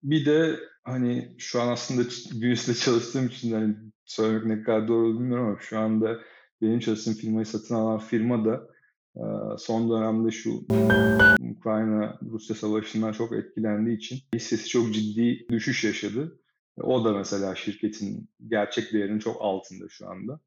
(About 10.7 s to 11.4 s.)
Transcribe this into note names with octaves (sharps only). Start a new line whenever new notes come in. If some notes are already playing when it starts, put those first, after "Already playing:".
Already playing: A2 G3
G6
F#6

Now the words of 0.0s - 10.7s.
Bir de hani şu an aslında Büyüs'le çalıştığım için hani söylemek ne kadar doğru bilmiyorum ama şu anda benim çalıştığım firmayı satın alan firma da e, son dönemde şu